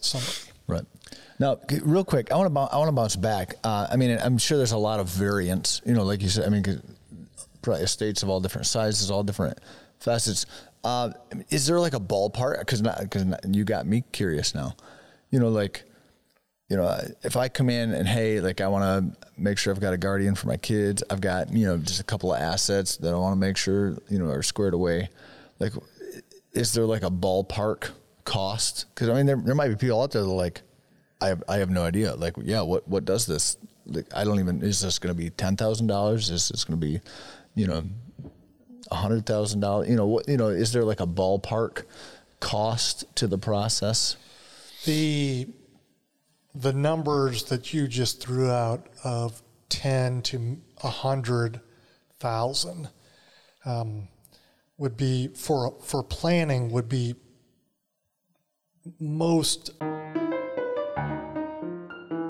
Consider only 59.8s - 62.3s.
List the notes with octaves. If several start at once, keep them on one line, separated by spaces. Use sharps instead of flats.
D#3
E4
C5
B4
D5
D2
D#4
D#4
F3
F6
E3